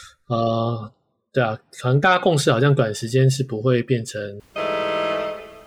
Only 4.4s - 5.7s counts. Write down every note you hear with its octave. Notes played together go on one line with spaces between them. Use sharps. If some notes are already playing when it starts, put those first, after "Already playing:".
G#2 E3 G3 A3 D#5